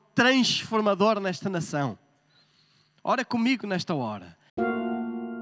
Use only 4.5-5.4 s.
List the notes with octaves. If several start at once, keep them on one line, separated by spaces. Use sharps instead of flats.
A3 A#3 F4 F#4 F5